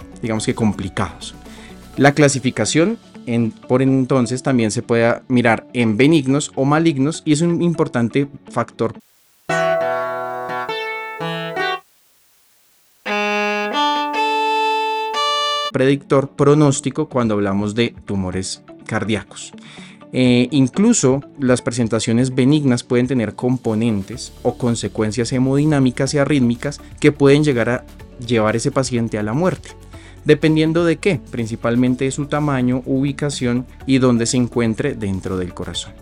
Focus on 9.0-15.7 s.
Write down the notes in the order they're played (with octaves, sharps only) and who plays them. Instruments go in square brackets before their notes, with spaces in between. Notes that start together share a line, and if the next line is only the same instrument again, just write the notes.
[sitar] E3 F#4 E5
B2
B2
A4
E3
F#4 G4
[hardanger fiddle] G#3
D4
A4
D5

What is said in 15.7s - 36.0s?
predictor pronóstico cuando hablamos de tumores cardíacos. Eh, incluso las presentaciones benignas pueden tener componentes o consecuencias hemodinámicas y arrítmicas que pueden llegar a llevar ese paciente a la muerte dependiendo de qué, principalmente de su tamaño, ubicación y dónde se encuentre dentro del corazón.